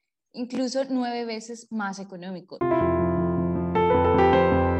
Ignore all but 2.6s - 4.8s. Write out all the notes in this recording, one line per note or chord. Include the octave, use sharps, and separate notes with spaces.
C3 F4
E4
F2 F4
F3
F2
F2
F3
F3 A4
F2 B4
A4
F2 G4
F2 C5
F2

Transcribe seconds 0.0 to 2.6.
Incluso nueve veces más económico.